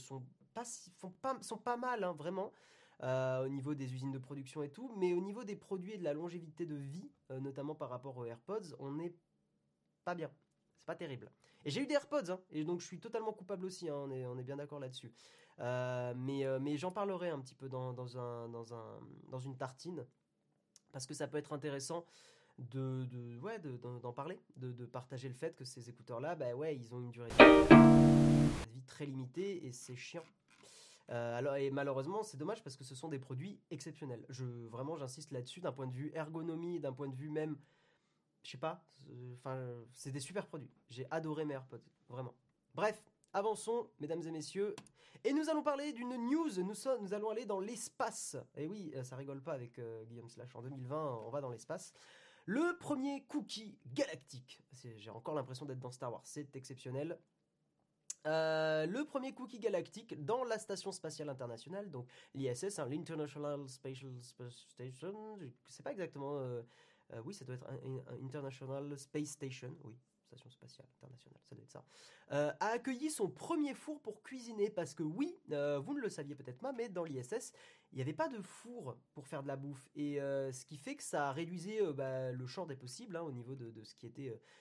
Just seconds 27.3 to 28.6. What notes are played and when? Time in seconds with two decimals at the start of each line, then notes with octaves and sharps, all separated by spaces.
27.40 D#4 G4 A#4 D5 D#5
27.71 D3 A#3 E4